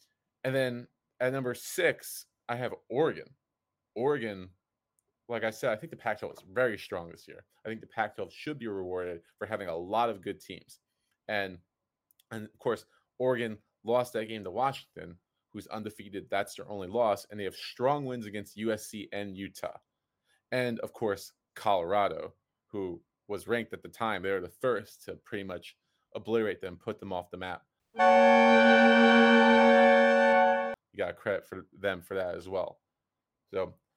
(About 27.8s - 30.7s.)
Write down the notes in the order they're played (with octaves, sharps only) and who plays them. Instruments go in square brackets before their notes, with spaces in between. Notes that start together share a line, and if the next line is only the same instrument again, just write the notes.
[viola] A#3 G5 [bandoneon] C#5 F#5 A5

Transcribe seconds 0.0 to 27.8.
And then at number six, I have Oregon. Oregon, like I said, I think the Pac-12 is very strong this year. I think the Pac-12 should be rewarded for having a lot of good teams. And and of course, Oregon lost that game to Washington, who's undefeated. That's their only loss, and they have strong wins against USC and Utah and of course Colorado, who was ranked at the time. They were the first to pretty much obliterate them, put them off the map.